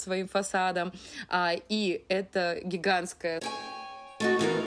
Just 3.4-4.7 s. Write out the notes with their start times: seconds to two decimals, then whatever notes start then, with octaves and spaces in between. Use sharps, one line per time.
3.41 C#5 G5 G#5
4.20 A3 D#4 F#4
4.39 D#2 E3 B3 A#4